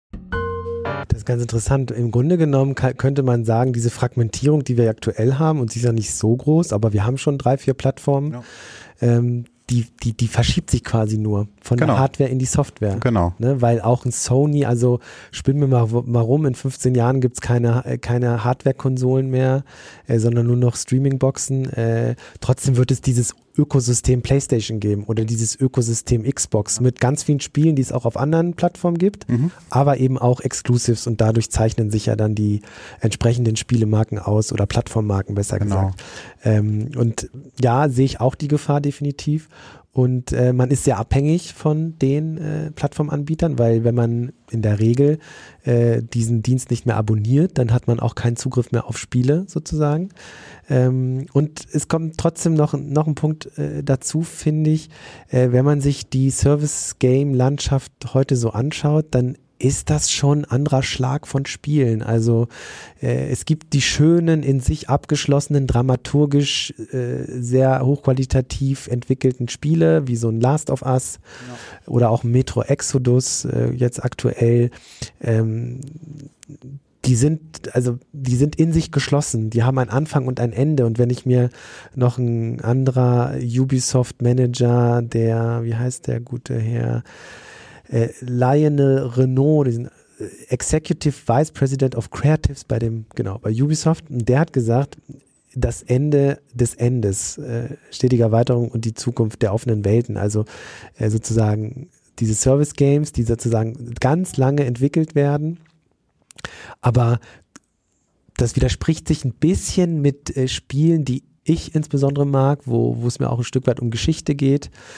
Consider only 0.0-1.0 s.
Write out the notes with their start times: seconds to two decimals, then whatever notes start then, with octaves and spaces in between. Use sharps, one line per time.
0.13 F#3 C4
0.32 F2 A#3 A#4 C6 F#6
0.65 A#4
0.85 G2 C#3 D5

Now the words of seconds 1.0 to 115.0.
Das ist ganz interessant. Im Grunde genommen könnte man sagen, diese Fragmentierung, die wir aktuell haben, und sie ist ja nicht so groß, aber wir haben schon drei, vier Plattformen, ja. ähm, die, die, die verschiebt sich quasi nur von genau. der Hardware in die Software. Genau. Ne? Weil auch ein Sony, also spielen wir mal, mal rum, in 15 Jahren gibt's keine, äh, keine Hardware-Konsolen mehr, äh, sondern nur noch Streaming-Boxen. Äh, trotzdem wird es dieses Ökosystem PlayStation geben oder dieses Ökosystem Xbox mit ganz vielen Spielen, die es auch auf anderen Plattformen gibt, mhm. aber eben auch Exclusives und dadurch zeichnen sich ja dann die entsprechenden Spielemarken aus oder Plattformmarken besser genau. gesagt. Ähm, und ja, sehe ich auch die Gefahr definitiv. Und äh, man ist sehr abhängig von den äh, Plattformanbietern, weil wenn man in der Regel äh, diesen Dienst nicht mehr abonniert, dann hat man auch keinen Zugriff mehr auf Spiele sozusagen. Ähm, und es kommt trotzdem noch, noch ein Punkt äh, dazu, finde ich, äh, wenn man sich die Service-Game-Landschaft heute so anschaut, dann ist das schon ein anderer Schlag von Spielen. Also äh, es gibt die schönen, in sich abgeschlossenen, dramaturgisch äh, sehr hochqualitativ entwickelten Spiele, wie so ein Last of Us ja. oder auch Metro Exodus äh, jetzt aktuell. Ähm, die sind, also die sind in sich geschlossen, die haben einen Anfang und ein Ende. Und wenn ich mir noch ein anderer Ubisoft-Manager, der, wie heißt der gute Herr, äh, Lionel Renault, diesen äh, Executive Vice President of Creatives bei dem, genau, bei Ubisoft, und der hat gesagt, das Ende des Endes, äh, stetige Erweiterung und die Zukunft der offenen Welten, also äh, sozusagen diese Service Games, die sozusagen ganz lange entwickelt werden, aber das widerspricht sich ein bisschen mit äh, Spielen, die ich insbesondere mag, wo, wo es mir auch ein Stück weit um Geschichte geht,